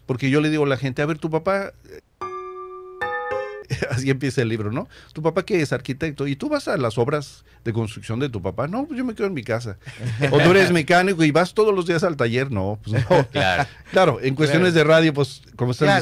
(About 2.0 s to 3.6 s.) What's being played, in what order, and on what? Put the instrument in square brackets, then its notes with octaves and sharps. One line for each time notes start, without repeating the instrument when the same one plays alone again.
[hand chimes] F#4 [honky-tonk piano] D6
[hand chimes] B4 G#5 D#6 [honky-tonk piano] A6
[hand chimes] G#4 [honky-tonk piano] C5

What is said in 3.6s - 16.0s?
así empieza el libro, ¿no? Tu papá que es arquitecto, y tú vas a las obras de construcción de tu papá. No, pues yo me quedo en mi casa. o tú eres mecánico y vas todos los días al taller. No, pues no. Claro. Claro, en cuestiones de radio, pues como están Claro,